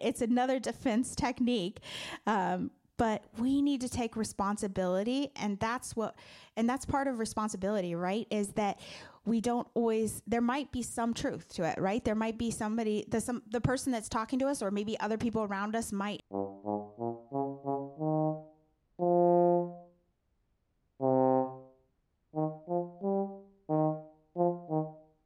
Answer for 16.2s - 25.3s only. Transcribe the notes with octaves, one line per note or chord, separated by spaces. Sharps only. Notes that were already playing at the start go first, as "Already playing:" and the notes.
G2
G#2
A#2
C#3
C#3
D#3
F3
C3
D#3
F3
G3
D#3
F3
D#3